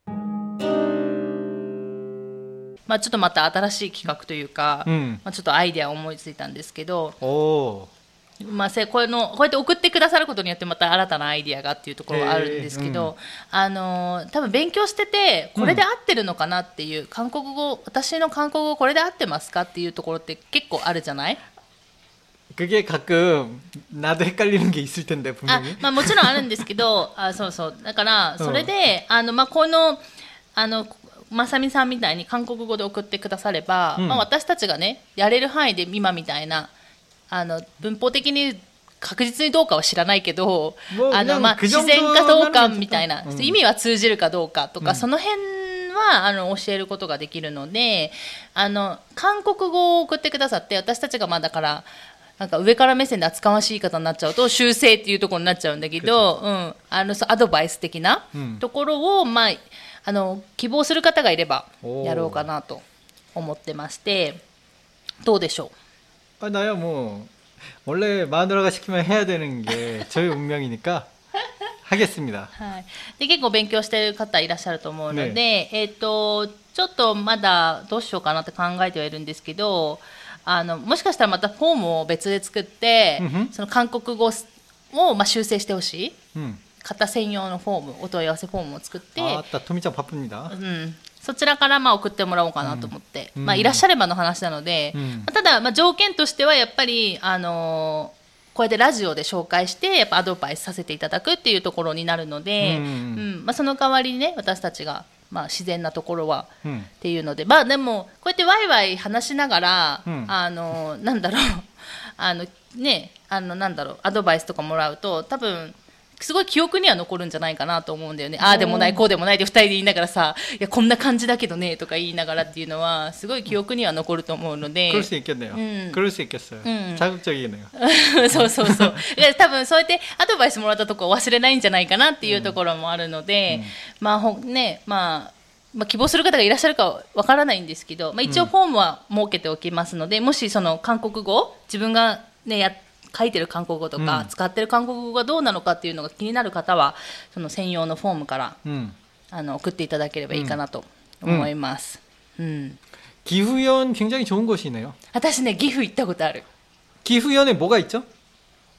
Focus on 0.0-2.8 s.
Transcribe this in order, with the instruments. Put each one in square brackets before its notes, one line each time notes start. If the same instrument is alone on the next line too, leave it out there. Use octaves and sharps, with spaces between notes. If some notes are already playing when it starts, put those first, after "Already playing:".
[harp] G#3
[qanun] C3 D4 D#4